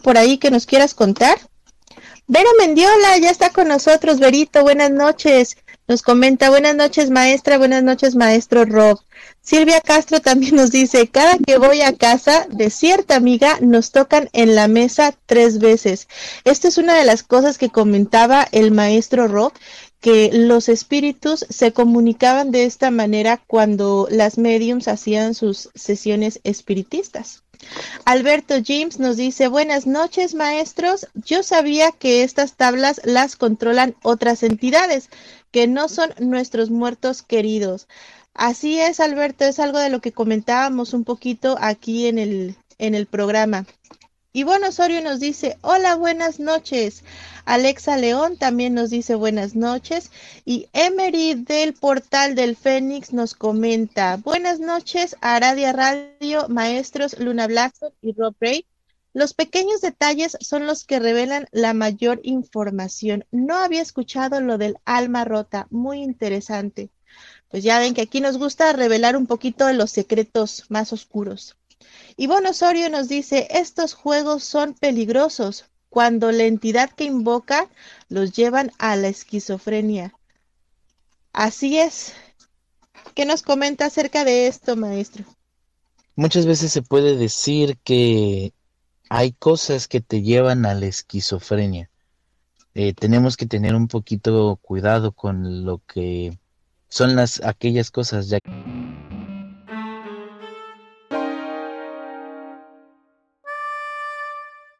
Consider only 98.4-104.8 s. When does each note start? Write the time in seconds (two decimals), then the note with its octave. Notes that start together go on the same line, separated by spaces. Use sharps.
98.47 A2 F#3
98.66 F2 A2 C3 B3
98.84 D2
99.10 F2 G3 A3
99.28 G3
99.68 A3
100.02 G#3
100.41 A4
101.11 C#4 D#4 A#4 D#5 G5 C6
103.47 D5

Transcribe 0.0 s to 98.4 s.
por ahí que nos quieras contar? Vero Mendiola ya está con nosotros. Verito, buenas noches. Nos comenta, buenas noches maestra, buenas noches maestro Rob. Silvia Castro también nos dice, cada que voy a casa de cierta amiga nos tocan en la mesa tres veces. Esta es una de las cosas que comentaba el maestro Rob, que los espíritus se comunicaban de esta manera cuando las mediums hacían sus sesiones espiritistas. Alberto James nos dice, buenas noches maestros, yo sabía que estas tablas las controlan otras entidades que no son nuestros muertos queridos. Así es, Alberto, es algo de lo que comentábamos un poquito aquí en el, en el programa. Ivonne Osorio nos dice, hola, buenas noches. Alexa León también nos dice buenas noches. Y Emery del portal del Fénix nos comenta, buenas noches, Aradia Radio, maestros Luna Blackstone y Rob Ray. Los pequeños detalles son los que revelan la mayor información. No había escuchado lo del alma rota, muy interesante. Pues ya ven que aquí nos gusta revelar un poquito de los secretos más oscuros. Ivonne Osorio nos dice, estos juegos son peligrosos cuando la entidad que invoca los llevan a la esquizofrenia. Así es. ¿Qué nos comenta acerca de esto, maestro? Muchas veces se puede decir que hay cosas que te llevan a la esquizofrenia. Eh, tenemos que tener un poquito cuidado con lo que son las aquellas cosas, ya